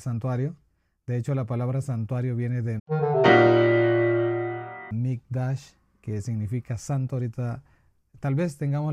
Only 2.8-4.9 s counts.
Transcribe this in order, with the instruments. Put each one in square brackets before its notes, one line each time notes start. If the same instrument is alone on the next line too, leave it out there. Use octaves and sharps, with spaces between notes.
[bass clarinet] D#3
D3
C3
[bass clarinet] A#2 [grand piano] G3 A#3 D#4 F#4 A#4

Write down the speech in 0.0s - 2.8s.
santuario. De hecho, la palabra santuario viene de